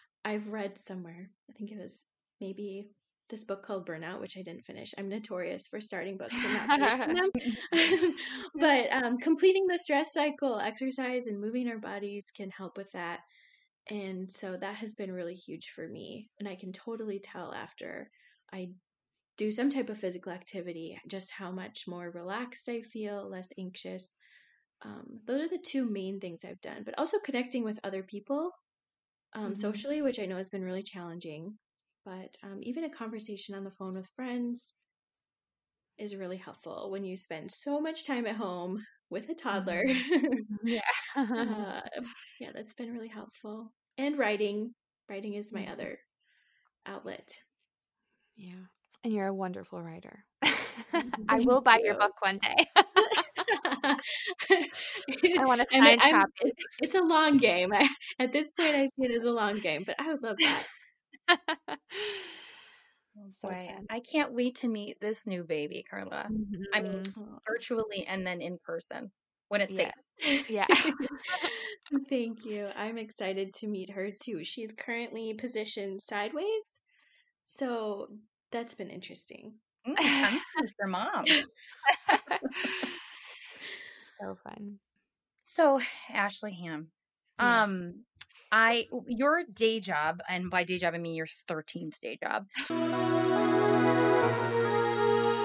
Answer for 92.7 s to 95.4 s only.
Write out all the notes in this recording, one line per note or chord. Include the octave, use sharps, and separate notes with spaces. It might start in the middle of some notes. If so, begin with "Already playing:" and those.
Already playing: B2 E4
F#4
G#4
B4
A#2 A#4
G#4
G#4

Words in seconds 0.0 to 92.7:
i've read somewhere i think it was maybe this book called burnout which i didn't finish. I'm notorious for starting books and not finishing them. But um, completing the stress cycle exercise and moving our bodies can help with that. And so that has been really huge for me and i can totally tell after i do some type of physical activity just how much more relaxed i feel less anxious. Um, those are the two main things i've done but also connecting with other people um, Mhm. socially which i know has been really challenging but um, even a conversation on the phone with friends is really helpful when you spend so much time at home with a toddler. Mm-hmm. yeah. uh, yeah, that's been really helpful. And writing. Writing is my Mhm. other outlet. Yeah. And you're a wonderful writer. I will buy your book one day. I I want a mean, signed I'm- copy. it's, it's a long game. I, at this point, I see it as a long game, but I would love that. So Boy, fun. I can't wait to meet this new baby, Carla. I mean, Mhm. Virtually and then in person when it's Yeah. safe. Yeah. Thank you. I'm excited to meet her too. She's currently positioned sideways, so that's been interesting. Mm, mom. so fun. So, Ashley Ham, Yes. um, I your day job, and by day job I mean your thirteenth day job,